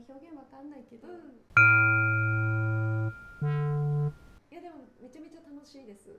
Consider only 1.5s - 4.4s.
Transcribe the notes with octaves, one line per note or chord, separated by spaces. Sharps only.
A2 F6 D7 D#7
D3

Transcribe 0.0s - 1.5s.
表現わかんないけど、うん。